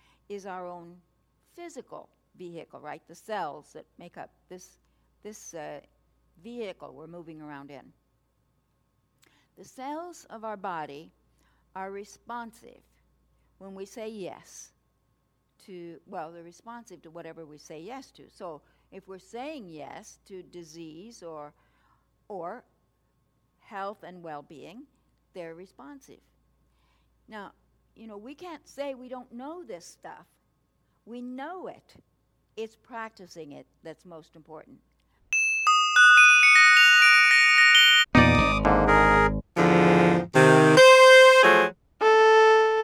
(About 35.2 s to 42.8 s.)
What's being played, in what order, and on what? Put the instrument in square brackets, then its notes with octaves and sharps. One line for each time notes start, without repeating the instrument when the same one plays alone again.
[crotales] E7
D#6
F#6
D#7
C#7
A#6
F7
D7
A#6
A#6
G7
[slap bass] E2 A#2 B3 [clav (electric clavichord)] D#4 D5 [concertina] D6 D#6
[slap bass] G#1
[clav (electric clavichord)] G#2 D3 [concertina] A#3
[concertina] G#4 A#4
[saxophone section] E2 G#2 D3 F3
C3 D#3
C5
F3 F#3 A3 G#4 C5
[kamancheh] A4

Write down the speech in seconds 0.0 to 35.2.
is our own physical vehicle, right? The cells that make up this, this uh, vehicle we're moving around in. The cells of our body are responsive when we say yes to, well, they're responsive to whatever we say yes to. So if we're saying yes to disease or, or health and well being, they're responsive. Now, you know, we can't say we don't know this stuff. We know it. It's practicing it that's most important.